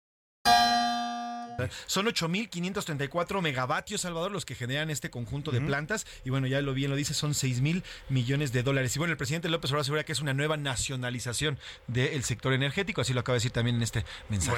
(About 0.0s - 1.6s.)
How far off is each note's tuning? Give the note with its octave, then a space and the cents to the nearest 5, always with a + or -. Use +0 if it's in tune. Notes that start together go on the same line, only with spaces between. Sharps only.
A#3 +35 G#5 -40